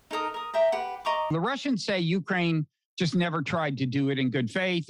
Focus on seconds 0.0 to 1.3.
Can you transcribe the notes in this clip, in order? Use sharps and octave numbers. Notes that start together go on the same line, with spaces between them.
D#4 A4 A#4 D#6
A#4 D#6
G4 E5 G5 A#5
G4 B4 F#5
D#5 A#5 C#6 D6